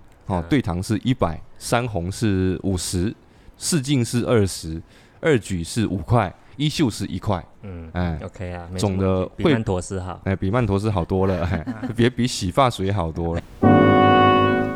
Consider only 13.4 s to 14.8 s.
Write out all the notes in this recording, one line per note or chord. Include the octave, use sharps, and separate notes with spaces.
G#1 G2 A#3 B3 F#4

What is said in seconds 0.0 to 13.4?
哦嗯，对堂是一百，三红是五十，四进是二十，二举是五块。一秀是一块，嗯哎，OK 啊，总的会比曼陀斯好。哎，比曼陀斯好多了， 哎，别比洗发水好多了。